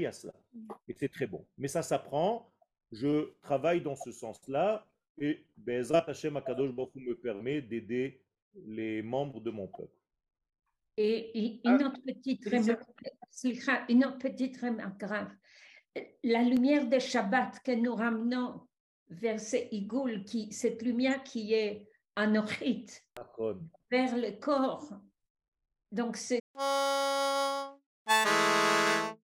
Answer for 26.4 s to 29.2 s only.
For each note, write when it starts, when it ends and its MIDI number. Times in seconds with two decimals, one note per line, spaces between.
26.58 27.72 61
28.09 28.21 57
28.09 28.21 81
28.25 29.08 52
28.25 29.08 56
28.25 29.08 57